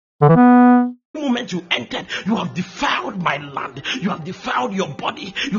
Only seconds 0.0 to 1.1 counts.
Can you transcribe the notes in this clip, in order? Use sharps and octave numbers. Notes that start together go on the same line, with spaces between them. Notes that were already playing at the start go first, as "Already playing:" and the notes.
D3
E3
B3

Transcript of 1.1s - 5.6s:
moment you entered, you have defiled my land. You have defiled your body. You